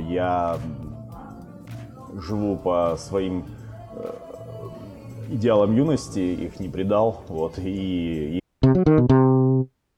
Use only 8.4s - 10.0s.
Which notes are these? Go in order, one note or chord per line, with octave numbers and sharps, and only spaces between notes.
C3
F#3
D#3
B2
C3